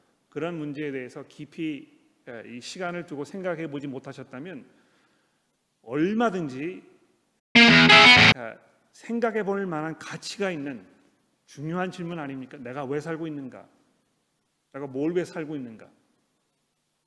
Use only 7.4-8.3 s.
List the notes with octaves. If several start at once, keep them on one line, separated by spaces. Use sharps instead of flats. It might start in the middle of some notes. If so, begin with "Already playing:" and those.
A#3
E2
G#4 E5
B3
E2 A2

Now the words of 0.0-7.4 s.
그런 문제에 대해서 깊이 이 시간을 두고 생각해 보지 못하셨다면 얼마든지